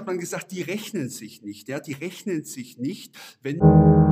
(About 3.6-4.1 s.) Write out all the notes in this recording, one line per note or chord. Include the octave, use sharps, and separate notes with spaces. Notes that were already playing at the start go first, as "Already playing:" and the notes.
Already playing: E2 D#3 G#3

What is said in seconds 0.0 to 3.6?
hat man gesagt, die rechnen sich nicht. Ja, die rechnen sich nicht, wenn